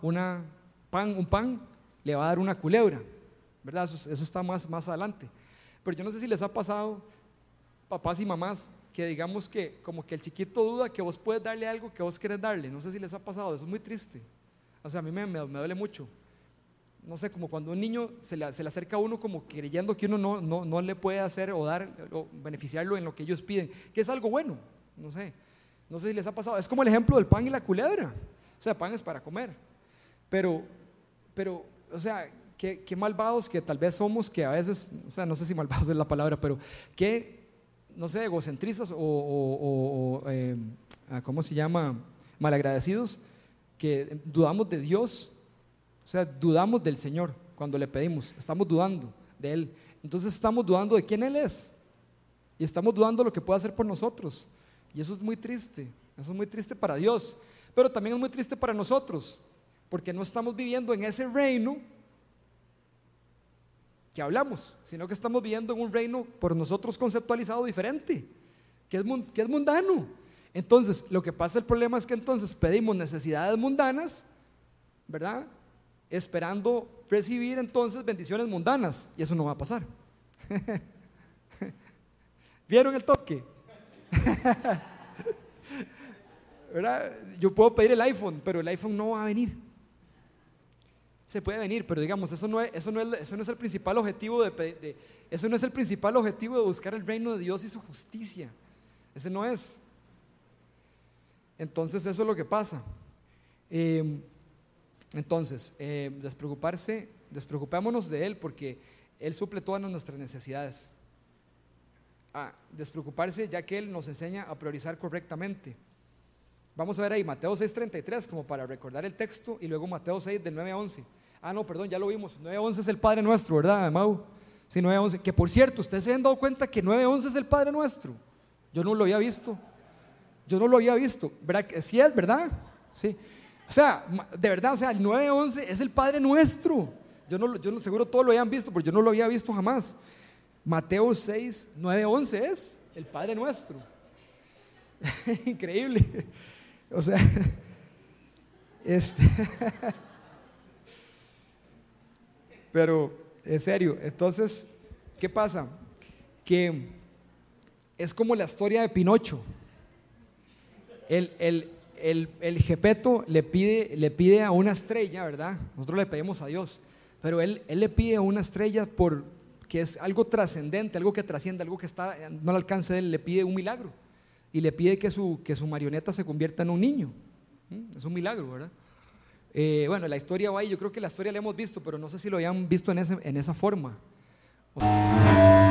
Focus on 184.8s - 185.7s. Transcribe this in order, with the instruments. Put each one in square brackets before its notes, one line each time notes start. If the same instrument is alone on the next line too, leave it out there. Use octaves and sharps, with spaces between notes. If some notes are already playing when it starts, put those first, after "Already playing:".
Already playing: [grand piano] G#2 [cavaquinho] F#4 A4
[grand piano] A2
G#2
[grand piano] G2 [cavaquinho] E4 G4 B4 E5